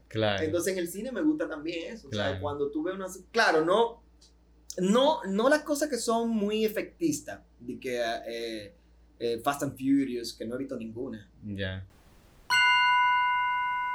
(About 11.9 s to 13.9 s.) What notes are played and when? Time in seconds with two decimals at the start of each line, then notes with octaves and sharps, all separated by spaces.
12.50 B5 F#6 C7 F7